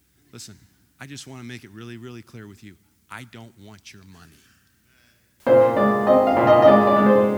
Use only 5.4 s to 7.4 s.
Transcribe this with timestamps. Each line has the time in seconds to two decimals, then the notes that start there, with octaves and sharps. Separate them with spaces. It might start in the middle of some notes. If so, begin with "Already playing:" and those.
5.47 A#2 C5
5.76 G#3 D5
6.07 C4 D#5
6.27 F5
6.37 A#2
6.47 D#5
6.62 D#5
6.66 G#3 D5
6.87 D5
6.96 G#3
7.06 C5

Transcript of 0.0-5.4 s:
Listen, I just want to make it really, really clear with you. I don't want your money.